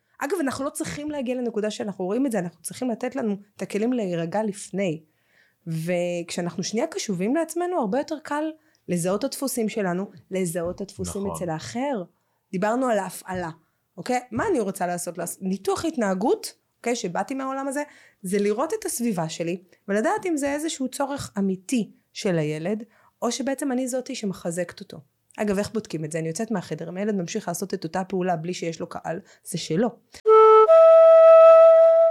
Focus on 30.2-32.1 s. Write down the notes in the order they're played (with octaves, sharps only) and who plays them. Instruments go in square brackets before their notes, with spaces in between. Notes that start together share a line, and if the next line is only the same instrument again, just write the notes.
[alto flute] A4
E5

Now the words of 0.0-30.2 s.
אגב, אנחנו לא צריכים להגיע לנקודה שאנחנו רואים את זה, אנחנו צריכים לתת לנו את הכלים להירגע לפני. וכשאנחנו שנייה קשובים לעצמנו, הרבה יותר קל לזהות את הדפוסים שלנו, לזהות את הדפוסים נכון. אצל האחר. דיברנו על ההפעלה, אוקיי? מה אני רוצה לעשות? לעשות? ניתוח התנהגות, אוקיי? שבאתי מהעולם הזה, זה לראות את הסביבה שלי, ולדעת אם זה איזשהו צורך אמיתי של הילד, או שבעצם אני זאתי שמחזקת אותו. אגב, איך בודקים את זה? אני יוצאת מהחדר, אם הילד ממשיך לעשות את אותה פעולה בלי שיש לו קהל, זה שלו.